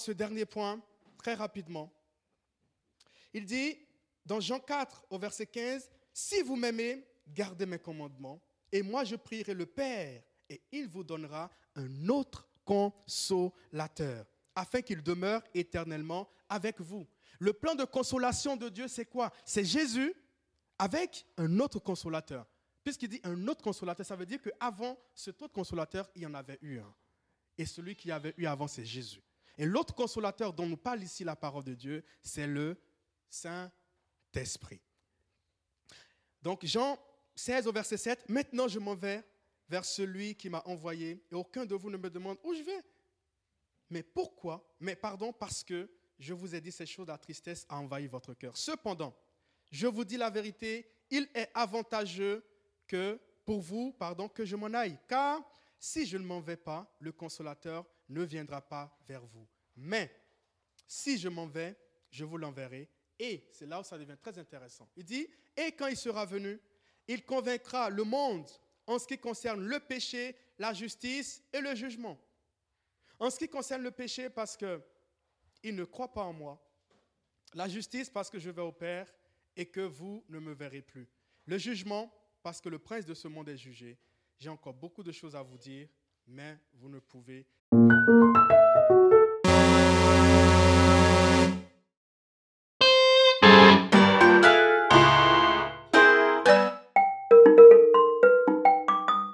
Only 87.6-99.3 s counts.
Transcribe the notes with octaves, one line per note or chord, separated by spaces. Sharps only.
A#2
F#6
A#3
C6
E6
E5
D#5
F#4
A4
F2 F#3
C5
F#2 G3 G#4 A4 C5
G#1 G2 G3 D5 D#5
A#3 D4 F4 G5
E4 G#4 A4 F5 F6 F#6 B6
C#2 A2 C6
C4 E4 G#4 A#4 C5 G#5 C6
G3 B3 B4 D5 G#5 E6
G5
A#4
D#4
A#4
A4
C6
B4
D#4
G5
D6
D#6